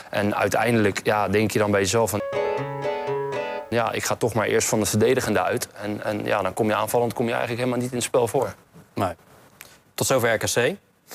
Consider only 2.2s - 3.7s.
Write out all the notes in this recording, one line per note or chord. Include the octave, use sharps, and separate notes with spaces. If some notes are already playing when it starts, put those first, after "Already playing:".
Already playing: C#5
G#3 B3 D4 G#4
A4
C#3
G#3 B3 D4
C#3
G#3 B3 D4